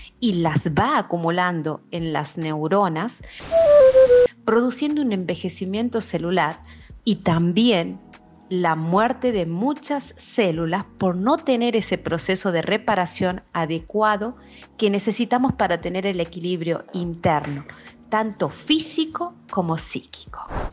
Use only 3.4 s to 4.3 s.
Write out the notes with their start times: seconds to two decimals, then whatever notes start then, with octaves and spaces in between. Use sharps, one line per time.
3.52 E5
3.66 D5
3.80 C5
3.94 C5
4.08 B4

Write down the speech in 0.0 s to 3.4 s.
y las va acumulando en las neuronas,